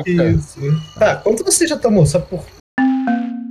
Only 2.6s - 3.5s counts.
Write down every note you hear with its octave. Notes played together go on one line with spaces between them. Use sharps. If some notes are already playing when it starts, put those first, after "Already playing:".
C4
A#3